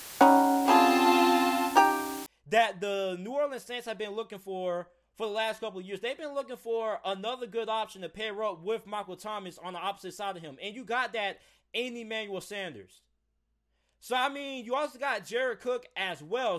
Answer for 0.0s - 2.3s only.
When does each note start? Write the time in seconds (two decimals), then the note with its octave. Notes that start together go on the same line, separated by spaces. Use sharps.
0.21 G3 C#4 D#4 F#5
0.68 G3 A3 C4 F4 G#4 A5
1.76 D#4 G4 G5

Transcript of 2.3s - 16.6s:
that the New Orleans Saints have been looking for for the last couple of years. They've been looking for another good option to pair up with Michael Thomas on the opposite side of him. And you got that in Emmanuel Sanders. So, I mean, you also got Jared Cook as well.